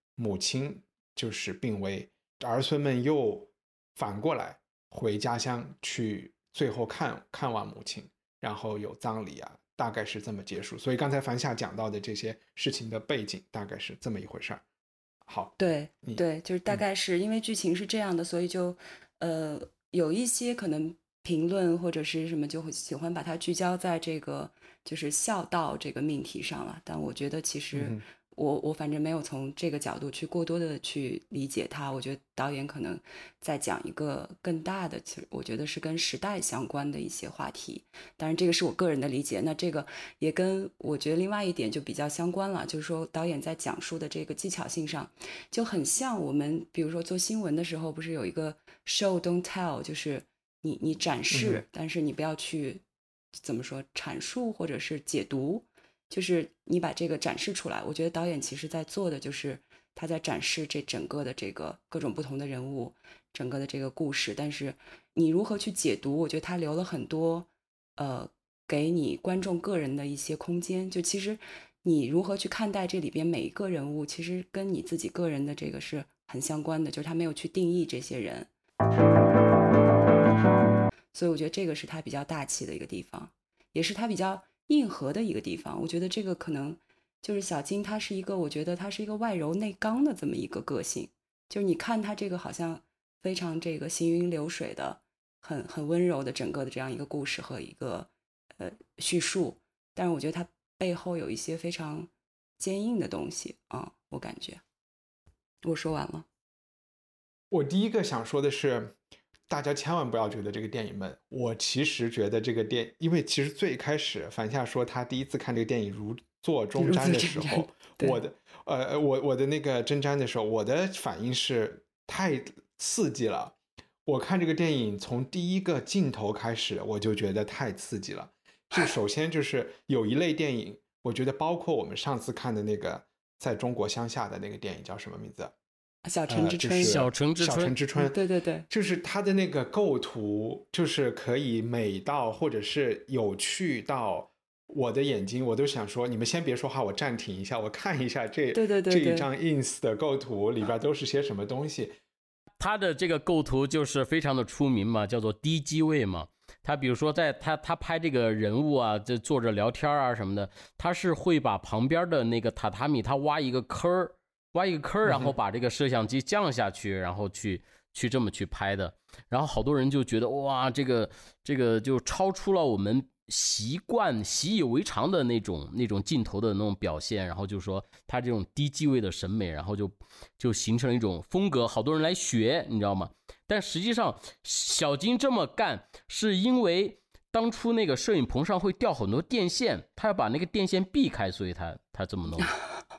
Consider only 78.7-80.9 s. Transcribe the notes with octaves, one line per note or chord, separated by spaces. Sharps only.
A1
A2 E3 D4 A4
A1
A2 E3 D4 A4
A1
A2 E3 D4 A4
A1
A2 E3 D4 A4
A2
F#3 B3 D4 F#4
A2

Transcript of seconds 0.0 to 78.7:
母亲就是病危，儿孙们又反过来回家乡去，最后看看望母亲。然后有葬礼啊，大概是这么结束。所以刚才樊夏讲到的这些事情的背景，大概是这么一回事儿。好，对对，就是大概是因为剧情是这样的，所以就呃有一些可能评论或者是什么就会喜欢把它聚焦在这个就是孝道这个命题上了。但我觉得其实。我我反正没有从这个角度去过多的去理解它，我觉得导演可能在讲一个更大的，其实我觉得是跟时代相关的一些话题。当然，这个是我个人的理解。那这个也跟我觉得另外一点就比较相关了，就是说导演在讲述的这个技巧性上，就很像我们比如说做新闻的时候，不是有一个 show don't tell，就是 你你展示，但是你不要去怎么说阐述或者是解读。就是你把这个展示出来，我觉得导演其实在做的就是他在展示这整个的这个各种不同的人物，整个的这个故事。但是你如何去解读，我觉得他留了很多呃给你观众个人的一些空间。就其实你如何去看待这里边每一个人物，其实跟你自己个人的这个是很相关的。就是他没有去定义这些人，